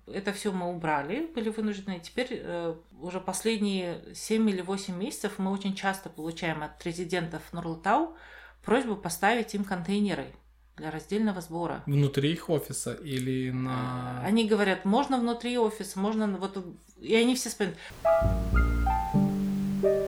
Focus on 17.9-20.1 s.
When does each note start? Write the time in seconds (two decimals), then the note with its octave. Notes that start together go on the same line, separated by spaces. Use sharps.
18.05 E5 G#5 D6 D#6 F6
18.21 A1 F#2
18.53 A#1 D#6 F6 C7
18.86 G5 A5
19.14 D3 G3
19.83 G4 D5 D#5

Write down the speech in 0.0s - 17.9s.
Это все мы убрали, были вынуждены. Теперь э, уже последние 7 или 8 месяцев мы очень часто получаем от резидентов Нурлтау просьбу поставить им контейнеры для раздельного сбора. Внутри их офиса или на... Они говорят, можно внутри офиса, можно вот и они все вспоминают.